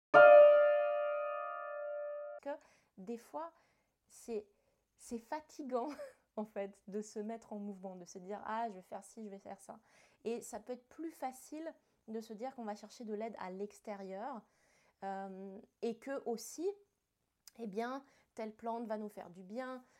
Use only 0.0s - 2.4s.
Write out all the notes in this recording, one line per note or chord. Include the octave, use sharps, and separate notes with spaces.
D5 D#5 F5